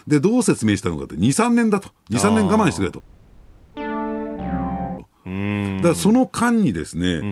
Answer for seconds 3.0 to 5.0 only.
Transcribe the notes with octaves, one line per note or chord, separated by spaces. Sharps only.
A3 D4 A4
C#2 C3 F3 F#3 G5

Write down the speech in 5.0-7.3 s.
だからその間にですね、